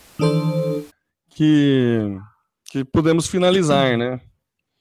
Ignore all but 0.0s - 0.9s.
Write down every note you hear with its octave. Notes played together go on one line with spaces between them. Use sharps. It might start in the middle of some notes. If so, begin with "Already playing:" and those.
D#3 E3 D4 A4 C5